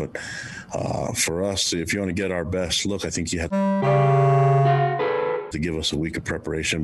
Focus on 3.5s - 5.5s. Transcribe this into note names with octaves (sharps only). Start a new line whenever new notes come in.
G3
C#3 G4 D5
F#4 F5
G#4 A4 B4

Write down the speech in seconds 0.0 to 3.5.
But uh, for us, if you want to get our best look, I think you have